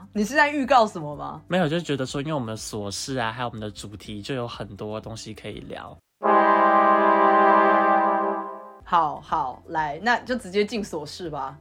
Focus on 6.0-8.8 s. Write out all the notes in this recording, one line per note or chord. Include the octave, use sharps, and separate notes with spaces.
G3 G#3 E4 G4 C5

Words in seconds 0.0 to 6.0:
你是在预告什么吗？没有，就是觉得说，因为我们的琐事啊，还有我们的主题，就有很多东西可以聊。